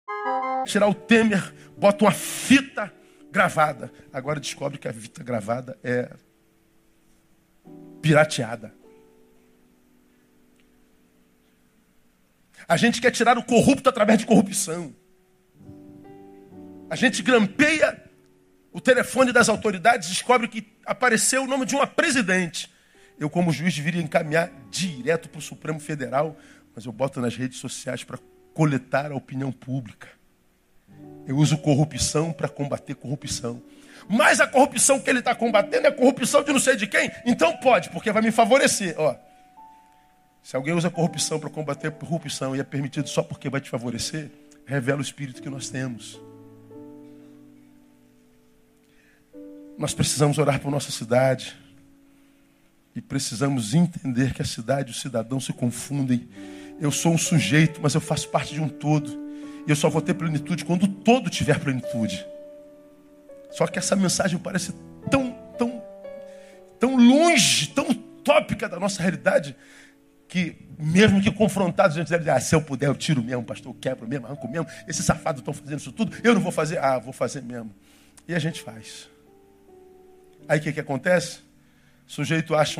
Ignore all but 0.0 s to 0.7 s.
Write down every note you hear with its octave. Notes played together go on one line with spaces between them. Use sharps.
G#4 C6
C4 B5
C4 C6